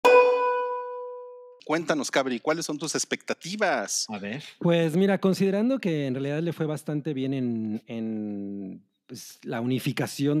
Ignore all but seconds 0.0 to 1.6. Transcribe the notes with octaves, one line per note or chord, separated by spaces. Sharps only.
B4